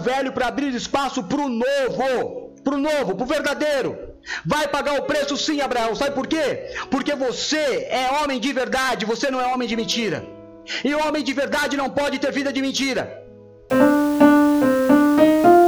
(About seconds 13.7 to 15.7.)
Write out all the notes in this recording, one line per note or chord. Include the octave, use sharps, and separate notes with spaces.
C4
D4
D4
C4
D4
D#4
F4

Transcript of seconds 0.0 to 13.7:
velho para abrir espaço para o novo, para o novo, para o verdadeiro. Vai pagar o preço sim, Abraão. Sabe por quê? Porque você é homem de verdade, você não é homem de mentira. E homem de verdade não pode ter vida de mentira.